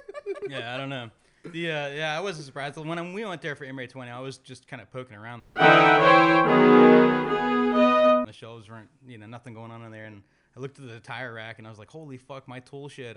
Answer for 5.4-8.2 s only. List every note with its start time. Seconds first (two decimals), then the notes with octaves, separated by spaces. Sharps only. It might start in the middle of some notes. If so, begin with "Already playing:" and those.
5.58 D3 E3 D#4 E5 F#5 G5
6.01 E3 E4 C5 C#5 G5
6.47 D#3 F#3 B3 G#4
7.29 B3 G#4
7.76 B3 D#5